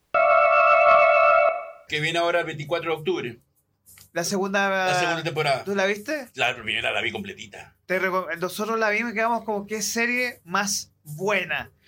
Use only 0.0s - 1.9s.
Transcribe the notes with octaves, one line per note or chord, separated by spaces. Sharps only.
D5 E5 F5 C#6 E6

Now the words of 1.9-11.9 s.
Que viene ahora el 24 de octubre, La segunda... la segunda temporada. ¿Tú la viste? La primera la vi completita. Te Nosotros la vimos y quedamos como qué serie más buena.